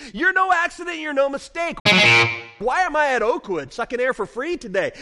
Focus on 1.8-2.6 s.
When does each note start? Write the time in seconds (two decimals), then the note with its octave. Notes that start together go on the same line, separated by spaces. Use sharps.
1.86 G#3
1.92 F#3
1.98 G#3
2.04 A#2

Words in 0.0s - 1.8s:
You're no accident, you're no mistake.